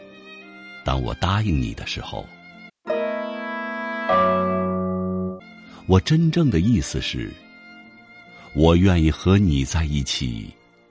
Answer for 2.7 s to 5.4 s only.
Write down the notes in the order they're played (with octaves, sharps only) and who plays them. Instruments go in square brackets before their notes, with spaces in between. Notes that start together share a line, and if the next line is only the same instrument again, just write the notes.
[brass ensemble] A3 B3 E4 [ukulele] A#4 D#5
[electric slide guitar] F#2 E5 [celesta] C#5 F#5 D6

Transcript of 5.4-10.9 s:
我真正的意思是，我愿意和你在一起，